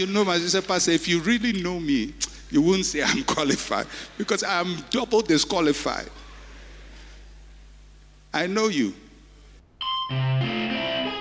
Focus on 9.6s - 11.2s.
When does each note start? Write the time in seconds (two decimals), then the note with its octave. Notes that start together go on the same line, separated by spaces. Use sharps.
9.82 C6
10.11 C3
10.41 A3 F4
10.71 C4 E4
11.05 G#4 G#5